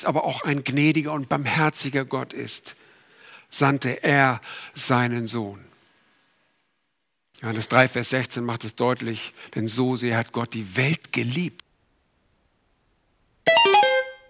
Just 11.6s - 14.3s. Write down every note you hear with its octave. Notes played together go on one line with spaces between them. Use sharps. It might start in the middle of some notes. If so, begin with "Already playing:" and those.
E5
A#5
G4
G#5
C5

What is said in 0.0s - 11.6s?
aber auch ein gnädiger und barmherziger Gott ist, sandte er seinen Sohn Johannes 3, Vers 16 macht es deutlich, denn so sehr hat Gott die Welt geliebt,